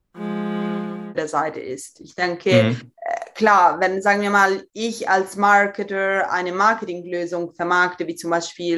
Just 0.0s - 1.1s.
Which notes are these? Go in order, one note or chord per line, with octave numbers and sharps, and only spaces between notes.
F3 G#3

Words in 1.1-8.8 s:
der Seite ist. Ich denke, mhm. Äh, klar, wenn, sagen wir mal, ich als Marketer eine Marketinglösung vermarkte, wie zum Beispiel